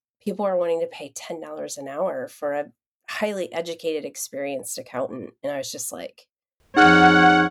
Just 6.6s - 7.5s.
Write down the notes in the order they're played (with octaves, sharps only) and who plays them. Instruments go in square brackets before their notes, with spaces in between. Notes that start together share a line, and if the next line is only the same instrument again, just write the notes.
[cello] F2 C#5 [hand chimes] D#4 G#4 F6 [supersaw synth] F#5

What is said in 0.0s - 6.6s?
people are wanting to pay $10 an hour for a highly educated experienced accountant and i was just like